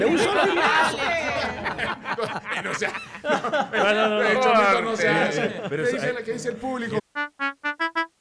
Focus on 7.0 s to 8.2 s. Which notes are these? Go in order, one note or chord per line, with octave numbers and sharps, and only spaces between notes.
D4
C#4
D4
E4
E4